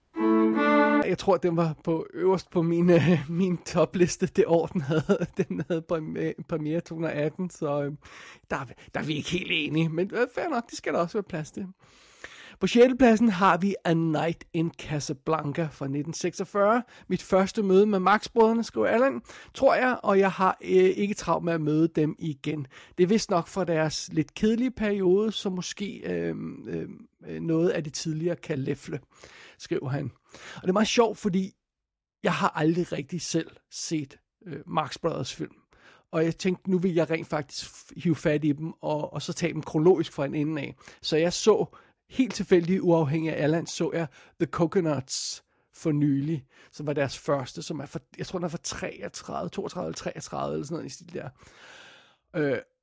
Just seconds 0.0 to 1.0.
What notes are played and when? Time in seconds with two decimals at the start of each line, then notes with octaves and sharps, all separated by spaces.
0.16 A3 E4
0.54 A3 D4